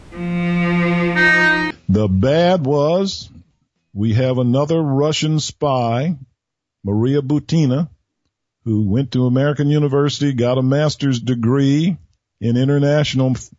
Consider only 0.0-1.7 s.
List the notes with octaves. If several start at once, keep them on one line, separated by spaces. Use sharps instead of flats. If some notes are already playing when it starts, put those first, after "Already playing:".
F3
D#4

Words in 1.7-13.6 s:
The bad was we have another Russian spy, Maria Butina, who went to American University, got a master's degree in international